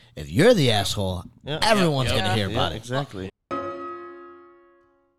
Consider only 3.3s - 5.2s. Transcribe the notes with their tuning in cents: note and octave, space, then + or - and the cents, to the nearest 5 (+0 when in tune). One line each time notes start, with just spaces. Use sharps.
C#4 -5 F4 +0 D#6 +35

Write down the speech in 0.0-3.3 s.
If you're the asshole, Yeah. everyone's Yeah. gonna Yeah. hear about Yeah, it. exactly.